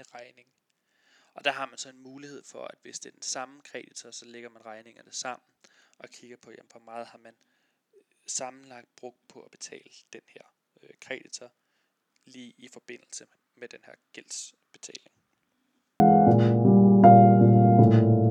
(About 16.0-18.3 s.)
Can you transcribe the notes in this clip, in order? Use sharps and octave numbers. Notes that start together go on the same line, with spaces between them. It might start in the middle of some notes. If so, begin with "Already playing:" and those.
Already playing: E3 G#3 F5 F#5
A#2
G3
A#2 F5
A#2
A2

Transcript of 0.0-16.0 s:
regning. Og der har man så en mulighed for, at hvis det er den samme kreditor, så lægger man regningerne sammen og kigger på, jamen, hvor meget har man øh, sammenlagt brugt på at betale den her øh, kreditor lige i forbindelse med den her gældsbetaling.